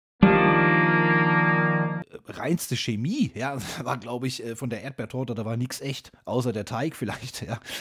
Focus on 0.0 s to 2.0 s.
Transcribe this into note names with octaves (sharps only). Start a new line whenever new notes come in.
D#3 F3 G3 A#3 D4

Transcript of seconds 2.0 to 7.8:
reinste Chemie, ja, war glaube ich äh, von der Erdbeertorte, da war nichts echt, außer der Teig vielleicht, ja.